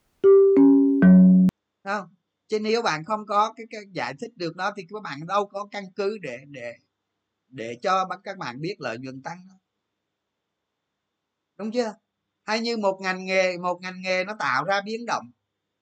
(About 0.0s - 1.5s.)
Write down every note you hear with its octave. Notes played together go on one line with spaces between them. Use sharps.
G4
C#4
F#3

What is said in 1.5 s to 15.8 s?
Không? Chứ nếu bạn không có cái, cái giải thích được đó thì các bạn đâu có căn cứ để để để cho các bạn biết lợi nhuận tăng đó đúng chưa? Hay như một ngành nghề một ngành nghề nó tạo ra biến động